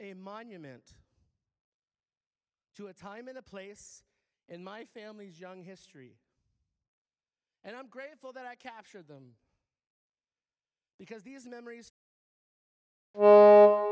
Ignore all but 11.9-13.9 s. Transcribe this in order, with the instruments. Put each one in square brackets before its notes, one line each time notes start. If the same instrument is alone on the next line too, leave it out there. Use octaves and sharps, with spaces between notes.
[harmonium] G#3